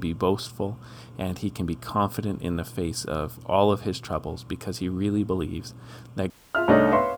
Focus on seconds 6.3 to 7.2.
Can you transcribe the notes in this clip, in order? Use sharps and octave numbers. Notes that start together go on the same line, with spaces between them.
F4 E5 F6
C2 A3 D4 D#4 C#5
B4 C#5 E5 F5 C6 C#6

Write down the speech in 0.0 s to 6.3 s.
be boastful and he can be confident in the face of all of his troubles because he really believes that